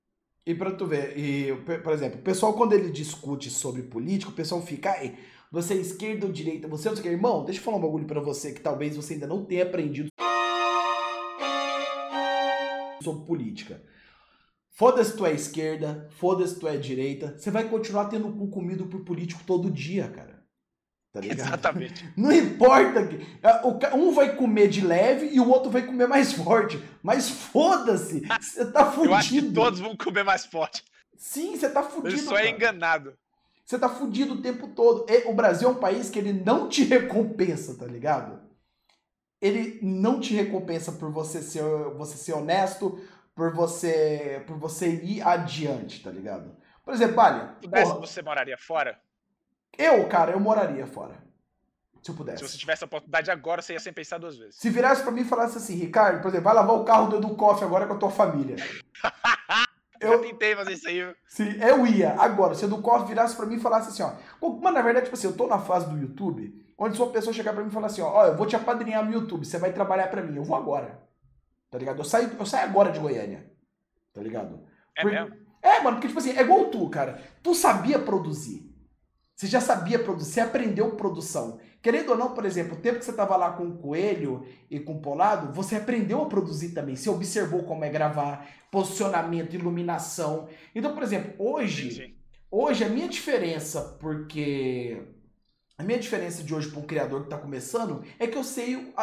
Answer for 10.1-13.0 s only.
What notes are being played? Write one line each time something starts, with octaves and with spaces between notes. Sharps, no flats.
F4 D5 A#5 D#6
C#4 D5 F5 D#6 C7
C#4 G5 A#5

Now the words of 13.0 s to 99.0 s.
sobre política. Foda-se tu é esquerda, foda-se tu é direita, você vai continuar tendo o cu comido por político todo dia, cara. Tá ligado? Exatamente. Não importa. Que, um vai comer de leve e o outro vai comer mais forte. Mas foda-se. Você tá fudido. Eu acho que todos vão comer mais forte. Sim, você tá fudido. Ele só é enganado. Você tá fudido o tempo todo. O Brasil é um país que ele não te recompensa, tá ligado? Ele não te recompensa por você ser, você ser honesto, por você por você ir adiante, tá ligado? Por exemplo, olha. Se pudesse, porra, você moraria fora? Eu, cara, eu moraria fora. Se eu pudesse. Se você tivesse a oportunidade agora, você ia sem pensar duas vezes. Se virasse pra mim e falasse assim, Ricardo, por exemplo, vai lavar o carro do Coffee agora com a tua família. eu tentei fazer isso aí. Sim, eu ia. Agora, se o Edu Coffee virasse pra mim e falasse assim, ó. Mano, na verdade, tipo assim, eu tô na fase do YouTube, onde se uma pessoa chegar pra mim e falar assim, ó, ó, eu vou te apadrinhar no YouTube, você vai trabalhar pra mim, eu vou agora. Tá ligado? Eu saio, eu saio agora de Goiânia. Tá ligado? É porque, mesmo? É, mano, porque, tipo assim, é igual tu, cara. Tu sabia produzir. Você já sabia produzir, você aprendeu produção. Querendo ou não, por exemplo, o tempo que você tava lá com o Coelho e com o Polado, você aprendeu a produzir também. Você observou como é gravar, posicionamento, iluminação. Então, por exemplo, hoje, sim, sim. hoje a minha diferença, porque a minha diferença de hoje para um criador que está começando é que eu sei,